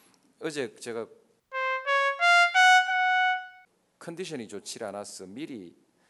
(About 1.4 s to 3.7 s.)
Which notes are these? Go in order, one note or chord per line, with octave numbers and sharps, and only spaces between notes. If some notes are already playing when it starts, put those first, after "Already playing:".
C5
C#5
F5
F#5
F#5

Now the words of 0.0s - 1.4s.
어제 제가